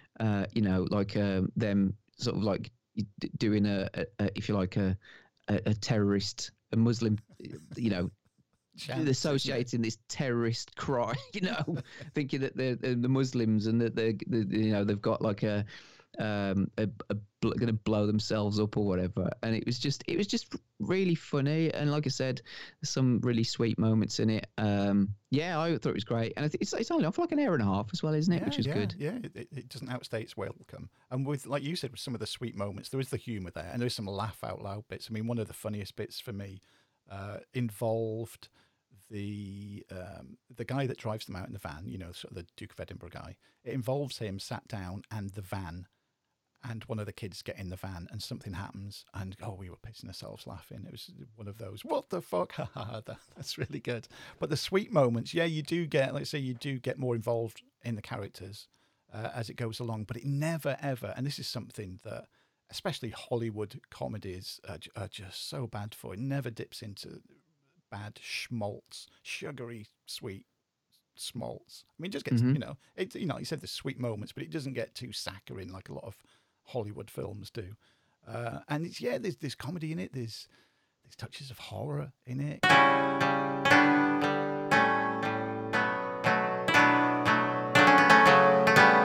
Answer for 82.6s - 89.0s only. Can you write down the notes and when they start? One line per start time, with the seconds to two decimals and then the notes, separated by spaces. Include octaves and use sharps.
82.63 F#4
82.69 C#3 G3 C#4 E4
83.21 C#3 G3
83.65 C#4
83.70 D3 G3 B3 D4
84.21 D3 G3
84.71 A2 G3 A3 C#4
85.23 A2 G3
85.73 B2 F#3 A3 B3
86.24 B2 F#3 A3
86.68 E4
86.74 B2 F#3 A3 B3 D4
87.25 B2 F#3 A3
87.75 C#3 F#3 A3 D4
87.87 C#4
87.98 B3
88.10 A3 C#4
88.25 C#3 F#3 A3
88.67 A3
88.76 C#3 G3 B3